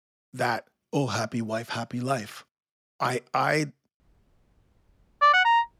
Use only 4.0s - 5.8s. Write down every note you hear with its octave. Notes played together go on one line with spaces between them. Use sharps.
D5
F#5
A#5